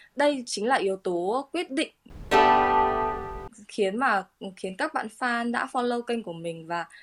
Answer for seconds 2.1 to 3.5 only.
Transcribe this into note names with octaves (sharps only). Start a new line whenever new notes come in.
G3 A3 B3 D4 G4 A4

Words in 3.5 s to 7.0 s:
khiến mà khiến các bạn fan đã follow kênh của mình và